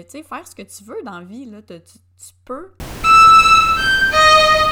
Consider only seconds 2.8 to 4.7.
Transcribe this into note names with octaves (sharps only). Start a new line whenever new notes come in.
E6
G6
D#5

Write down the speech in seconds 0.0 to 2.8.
tu sais, faire ce que tu veux dans la vie. Là. Peux